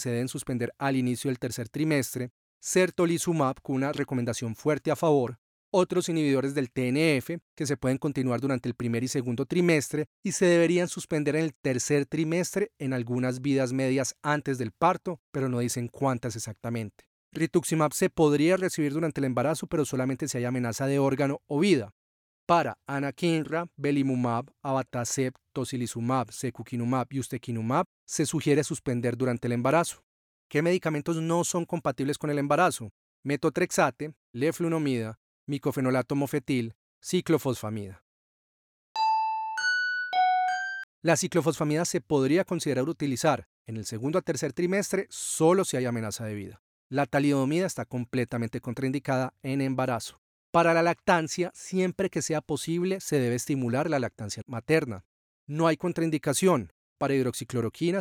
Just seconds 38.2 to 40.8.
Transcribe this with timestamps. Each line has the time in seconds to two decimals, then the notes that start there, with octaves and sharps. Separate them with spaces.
38.96 A5
39.58 F#6
40.13 F#5
40.48 G6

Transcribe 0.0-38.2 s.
se deben suspender al inicio del tercer trimestre, certolizumab con una recomendación fuerte a favor, otros inhibidores del TNF que se pueden continuar durante el primer y segundo trimestre y se deberían suspender en el tercer trimestre en algunas vidas medias antes del parto, pero no dicen cuántas exactamente. Rituximab se podría recibir durante el embarazo, pero solamente si hay amenaza de órgano o vida. Para anakinra, belimumab, abatacept, tocilizumab, secukinumab y ustekinumab se sugiere suspender durante el embarazo. ¿Qué medicamentos no son compatibles con el embarazo? Metotrexate, leflunomida, micofenolato mofetil, ciclofosfamida.